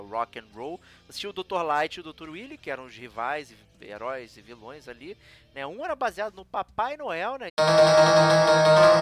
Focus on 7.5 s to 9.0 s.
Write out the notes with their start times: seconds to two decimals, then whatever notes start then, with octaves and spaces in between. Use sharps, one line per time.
7.58 D#3
7.68 E3
7.78 D#3
7.87 E3
7.98 D#3
8.06 E3
8.17 D#3
8.30 E3
8.48 D#3
8.65 D#3
8.77 F3
8.83 E3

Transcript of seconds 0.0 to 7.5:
O Rock and Roll. Você tinha o Dr. Light e o Dr. Willy, que eram os rivais, heróis e vilões ali. Né? Um era baseado no Papai Noel, né?